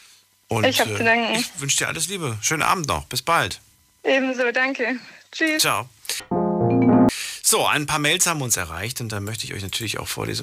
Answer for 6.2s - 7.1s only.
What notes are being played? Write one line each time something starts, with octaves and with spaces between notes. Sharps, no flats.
F3 G#3
A#2
C4
B3
F3 G#3 C4